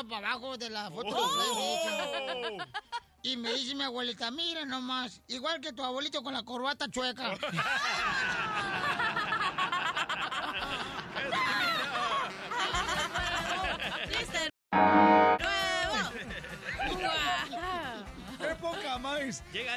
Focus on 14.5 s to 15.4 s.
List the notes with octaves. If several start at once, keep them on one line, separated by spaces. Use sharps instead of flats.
F#2 G#3 D#4 A#4 D#5 F#5
G#2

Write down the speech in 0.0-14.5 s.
para abajo de la foto. Oh. de. Y me dice mi abuelita, mira nomás, igual que tu abuelito con la corbata chueca. ¡Chiste